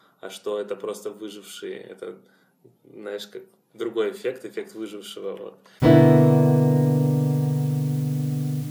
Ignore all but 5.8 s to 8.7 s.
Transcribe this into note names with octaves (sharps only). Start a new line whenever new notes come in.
B2 D3 A#3 B3 D4 E4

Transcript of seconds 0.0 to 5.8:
а что это просто выжившие, это, знаешь, как другой эффект, эффект выжившего, вот.